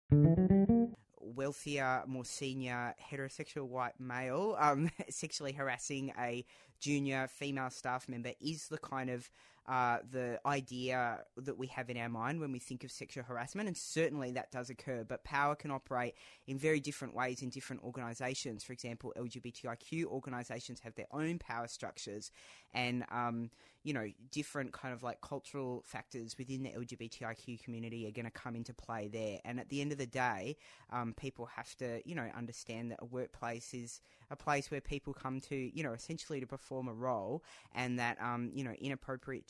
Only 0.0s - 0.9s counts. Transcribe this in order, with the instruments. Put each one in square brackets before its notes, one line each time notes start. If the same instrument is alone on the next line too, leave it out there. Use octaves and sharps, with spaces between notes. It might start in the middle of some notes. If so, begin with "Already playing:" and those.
[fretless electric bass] D3
E3
F#3
G3
A#3